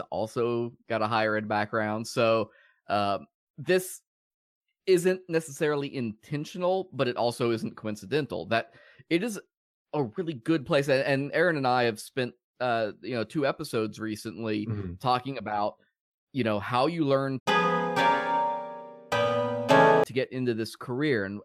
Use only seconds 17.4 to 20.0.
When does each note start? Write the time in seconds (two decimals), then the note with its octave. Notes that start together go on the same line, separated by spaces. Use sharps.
17.47 F3 B3 G#4 B4
17.96 G4 A#4 C#5 D5 F5 G#5
19.12 A#2 B3 G5 B5
19.69 C#3 E3 G#3 A3 C#4 D4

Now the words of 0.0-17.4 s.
also got a higher ed background so um, this isn't necessarily intentional but it also isn't coincidental that it is a really good place and, aaron and i have spent uh, you know two episodes recently Mhm. talking about you know how you learn